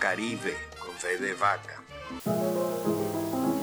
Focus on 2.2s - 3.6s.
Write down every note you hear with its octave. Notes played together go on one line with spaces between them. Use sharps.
A#2 F3 G#3 E5
C#5
C5
A#4
G#2 E3 G#3 G#4
G4
E4
C4
E3 G#3 C#4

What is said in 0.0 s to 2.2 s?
Caribe, con fe de vaca,